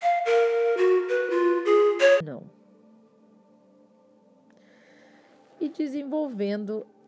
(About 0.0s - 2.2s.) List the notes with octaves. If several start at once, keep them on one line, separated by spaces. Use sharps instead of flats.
F5
A#4
F#4
B4
F4
G#4
C#5